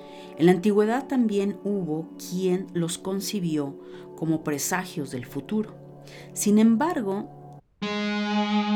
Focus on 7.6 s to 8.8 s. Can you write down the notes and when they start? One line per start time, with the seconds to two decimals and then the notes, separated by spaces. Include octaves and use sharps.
7.83 G#3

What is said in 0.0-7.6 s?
En la antigüedad también hubo quien los concibió como presagios del futuro. Sin embargo,